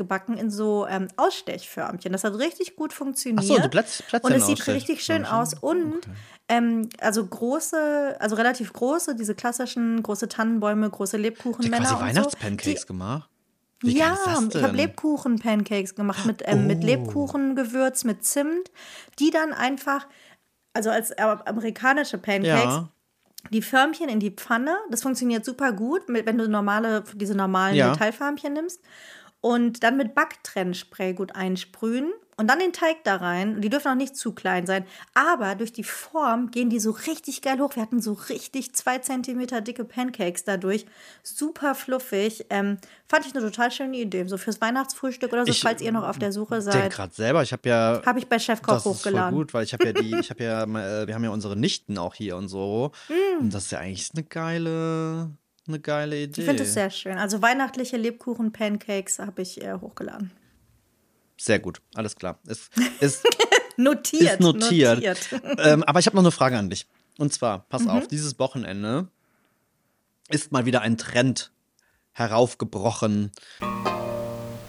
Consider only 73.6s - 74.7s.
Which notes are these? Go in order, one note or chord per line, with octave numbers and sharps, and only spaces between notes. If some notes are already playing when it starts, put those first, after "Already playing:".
A#2 G3 C#6
E2 G2 F3 D4 C5 D#5